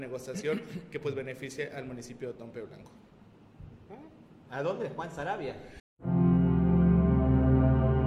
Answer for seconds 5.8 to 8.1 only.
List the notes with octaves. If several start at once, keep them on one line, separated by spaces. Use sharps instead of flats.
D2 C3 F3
F3
G3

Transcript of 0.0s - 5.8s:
negociación que pues beneficie al municipio de Tompe Blanco. ¿A dónde? Juan Sarabia.